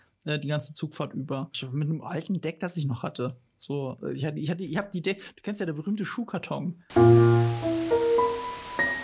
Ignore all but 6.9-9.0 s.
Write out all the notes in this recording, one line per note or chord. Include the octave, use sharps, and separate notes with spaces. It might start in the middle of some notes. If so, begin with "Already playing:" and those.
A#2
E4
A#4
B5
A#6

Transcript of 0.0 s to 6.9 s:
äh, die ganze Zugfahrt über. Mit einem alten Deck, das ich noch hatte. So, ich hatte, ich hatte, ich habe die Deck, du kennst ja der berühmte Schuhkarton.